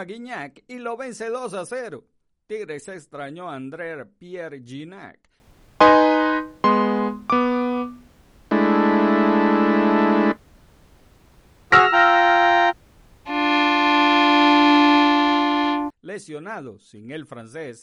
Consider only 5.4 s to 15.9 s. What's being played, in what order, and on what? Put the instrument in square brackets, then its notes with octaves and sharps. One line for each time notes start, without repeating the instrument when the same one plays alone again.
[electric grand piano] D#4 B4 D#5 G#5 C6
G#3 B3 C6
B3 D6
[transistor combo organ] G#3 A3 D4 E4
[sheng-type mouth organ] F#4 G#4 [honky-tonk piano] E6 F6 A#6
[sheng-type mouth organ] F4 G5 A#5
[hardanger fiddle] D4 F4